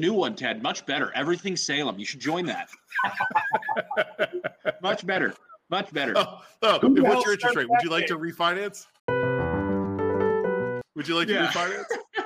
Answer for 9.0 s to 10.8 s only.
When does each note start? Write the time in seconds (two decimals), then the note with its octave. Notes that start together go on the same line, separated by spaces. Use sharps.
9.08 C3 B4
9.23 C3
9.38 E2
9.53 G2
9.69 G3
9.84 G2
9.98 G3 A4
10.10 G3 B4
10.20 A4
10.29 G3
10.44 F#3 B4
10.60 B2